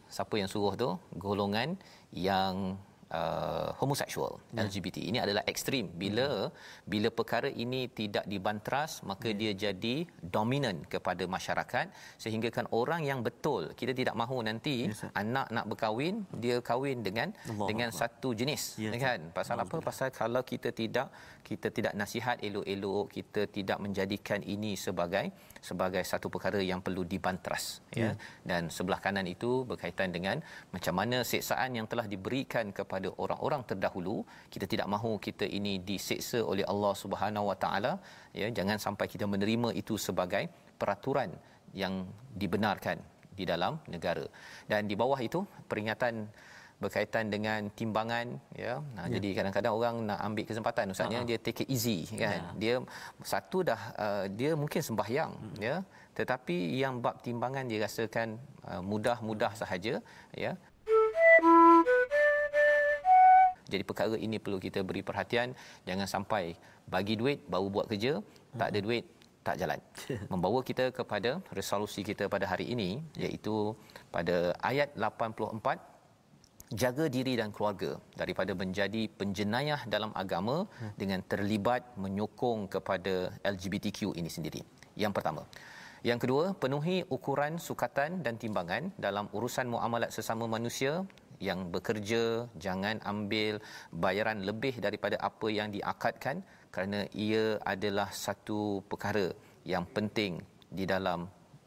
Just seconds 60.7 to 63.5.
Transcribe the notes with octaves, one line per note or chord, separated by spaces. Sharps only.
A4
E5
E4
B4
D5
D5
F#5